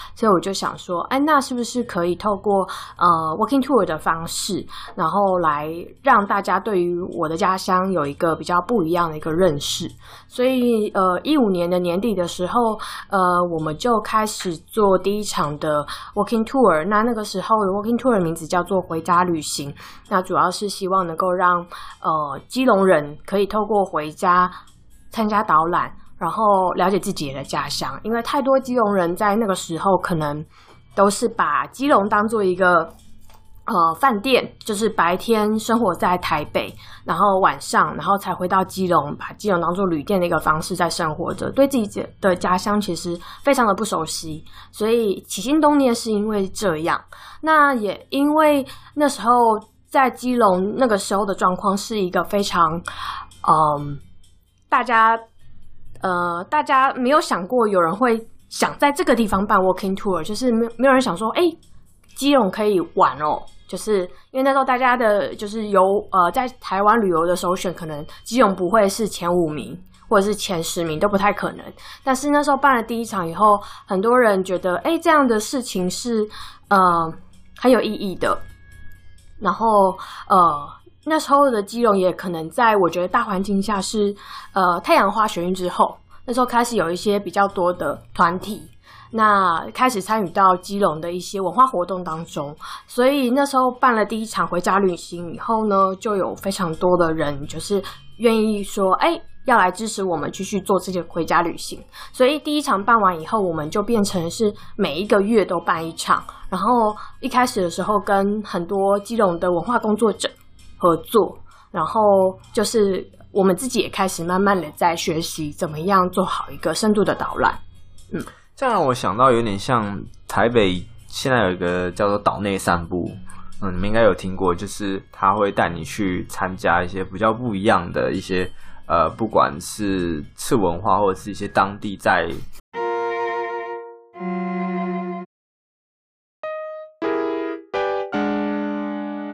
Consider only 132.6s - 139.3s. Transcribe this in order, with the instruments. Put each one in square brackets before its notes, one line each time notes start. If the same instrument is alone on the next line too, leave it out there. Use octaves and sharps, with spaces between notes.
[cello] F4 A#4
F#3 F4
[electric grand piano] D#5
E4 G4 G#4 A#4
G4 B4 D5 G5 G#5
G#3 D4 F#5 F6